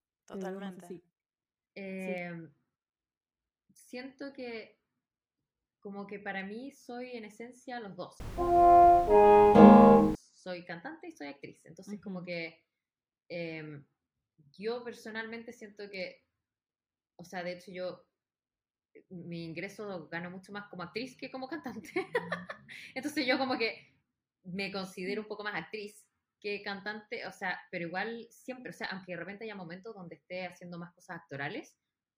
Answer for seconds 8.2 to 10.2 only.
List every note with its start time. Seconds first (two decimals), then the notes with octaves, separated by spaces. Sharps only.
8.38 C4 F4
9.08 G#3 D#4 G#4
9.55 D#2 D#3 G#3 A#3